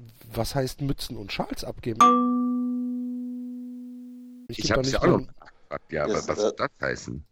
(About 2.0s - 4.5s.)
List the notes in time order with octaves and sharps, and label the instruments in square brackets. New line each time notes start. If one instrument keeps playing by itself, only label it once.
[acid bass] B3 [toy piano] D6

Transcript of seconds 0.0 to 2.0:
was heißt Mützen und Schals abgeben?